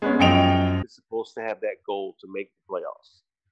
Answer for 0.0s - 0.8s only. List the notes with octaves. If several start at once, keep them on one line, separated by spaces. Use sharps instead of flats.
G#3 B3 C#4
F#2 F3 D#5 G5 D7 F7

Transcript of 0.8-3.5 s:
is supposed to have that goal to make the playoffs